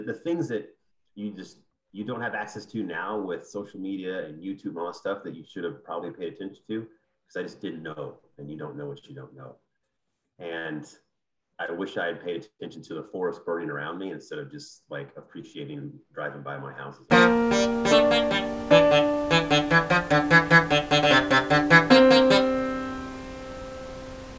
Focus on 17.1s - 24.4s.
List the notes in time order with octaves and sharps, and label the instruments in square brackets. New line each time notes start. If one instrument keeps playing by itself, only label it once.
[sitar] F3 [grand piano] A#3
[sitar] G3
G3
[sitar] A3 [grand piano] D4
[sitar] A#3
G3
[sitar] E3 [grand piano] D4
[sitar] D3
E3
D3
E3
F3
D3
E3
E3
D3
D3
D3
C3
C3
D3
E3
[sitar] A#3 [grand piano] C4
[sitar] A#3
G3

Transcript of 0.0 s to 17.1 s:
the things that you just you don't have access to now with social media and YouTube and all that stuff that you should have probably paid attention to because I just didn't know. And you don't know what you don't know. And I wish I had paid attention to the forest burning around me instead of just like appreciating driving by my houses